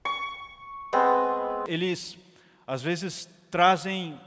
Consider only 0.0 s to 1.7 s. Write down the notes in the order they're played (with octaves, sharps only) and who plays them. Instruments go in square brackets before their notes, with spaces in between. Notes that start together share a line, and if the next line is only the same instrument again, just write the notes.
[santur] C#6
G#3 B3 C4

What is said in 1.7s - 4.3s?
eles às vezes trazem